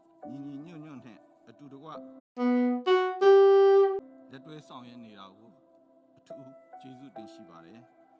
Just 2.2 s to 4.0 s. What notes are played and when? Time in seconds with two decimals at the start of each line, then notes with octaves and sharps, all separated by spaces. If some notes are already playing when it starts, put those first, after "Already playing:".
2.38 B3
2.87 F#4
3.22 G4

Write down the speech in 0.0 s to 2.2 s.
ညီညီညွတ်ညွတ်နဲ့အတူတကွ